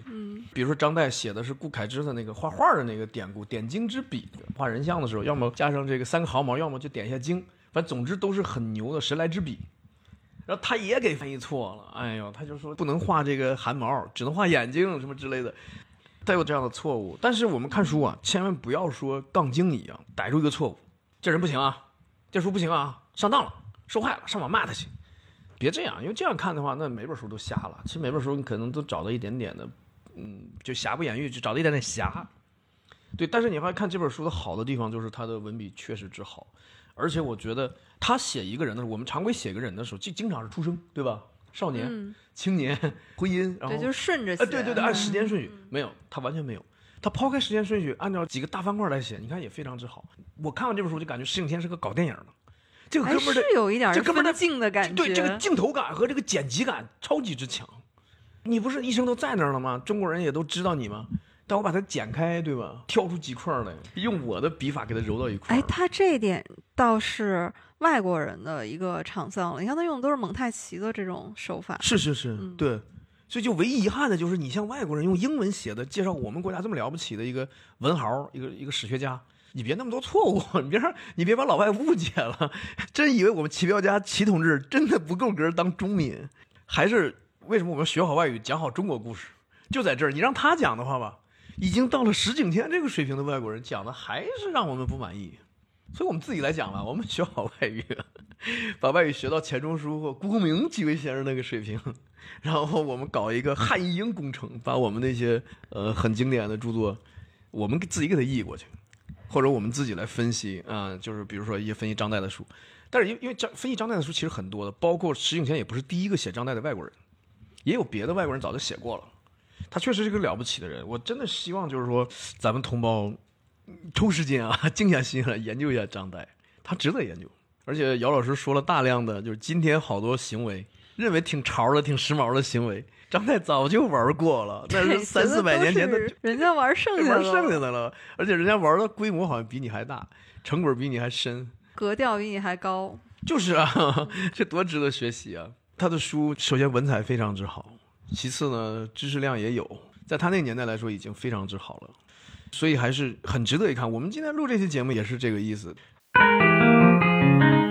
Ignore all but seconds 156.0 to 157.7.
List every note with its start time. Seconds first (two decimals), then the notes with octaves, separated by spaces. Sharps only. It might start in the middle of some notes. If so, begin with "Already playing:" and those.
156.16 B4
156.20 G#3 A#4
156.40 E3 G4
156.61 A#3
156.81 F3
157.01 F3 G#4
157.21 C#3
157.41 G#3 D#4
157.52 D#4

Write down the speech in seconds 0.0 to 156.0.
嗯，比如说张岱写的是顾恺之的那个画画的那个典故，点睛之笔，画人像的时候，要么加上这个三个毫毛，要么就点一下睛，反正总之都是很牛的神来之笔。然后他也给翻译错了，哎呦，他就说不能画这个汗毛，只能画眼睛什么之类的，他有这样的错误。但是我们看书啊，千万不要说杠精一样逮住一个错误，这人不行啊，这书不行啊，上当了，受害了，上网骂他去。别这样，因为这样看的话，那每本书都瞎了。其实每本书你可能都找到一点点的，嗯，就瑕不掩瑜，就找到一点点瑕。对，但是你会看这本书的好的地方，就是它的文笔确实之好，而且我觉得他写一个人的时候，我们常规写一个人的时候，就经常是出生，对吧？少年、嗯，青年、婚姻，然后对，就是顺着对对对，按时间顺序没有，他完全没有。他抛开时间顺序，按照几个大方块来写，你看也非常之好。我看完这本书就感觉石景天是个搞电影的，这个哎，哥们儿的是有一点这哥们儿镜的感觉。对这个镜头感和这个剪辑感超级之强。你不是一生都在那儿了吗？中国人也都知道你吗？但我把它剪开，对吧？挑出几块来，用我的笔法给它揉到一块儿。哎，他这一点倒是外国人的一个长项了。你看他用的都是蒙太奇的这种手法。是是是，嗯对。所以就唯一遗憾的就是，你像外国人用英文写的介绍我们国家这么了不起的一个文豪，一个一个史学家，你别那么多错误，你别让 你别把老外误解了，真以为我们齐彪家齐同志真的不够格当中民，还是为什么我们学好外语，讲好中国故事，就在这儿。你让他讲的话吧，已经到了石景天这个水平的外国人讲的，还是让我们不满意。所以我们自己来讲了，我们学好外语，把外语学到钱钟书或辜鸿铭几位先生那个水平，然后我们搞一个汉译英工程，把我们那些呃很经典的著作，我们给自己给它译过去，或者我们自己来分析啊、就是比如说一些分析张岱的书，但是因因为张分析张岱的书其实很多的，包括石景天也不是第一个写张岱的外国人，也有别的外国人早就写过了。他确实是个了不起的人，我真的希望就是说咱们同胞嗯抽时间啊，静下心来研究一下张岱，他值得研究。而且姚老师说了大量的，就是今天好多行为，认为挺潮的、挺时髦的行为，张岱早就玩过了，那是三四百年前的人家玩剩下玩的，剩下的了，而且人家玩的规模好像比你还大，成果比你还深。格调比你还高。就是啊，这多值得学习啊！他的书首先文采非常之好，其次呢知识量也有，在他那个年代来说已经非常之好了，所以还是很值得一看。我们今天录这期节目也是这个意思。